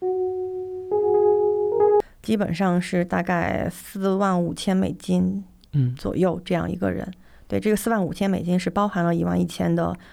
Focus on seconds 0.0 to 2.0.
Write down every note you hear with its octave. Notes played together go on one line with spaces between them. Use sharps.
F#4
G#4
F#4
G#4
A#4
G#4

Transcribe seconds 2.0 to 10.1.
基本上是大概四万五千美金嗯左右这样一个人。对，这个四万五千美金是包含了一万一千的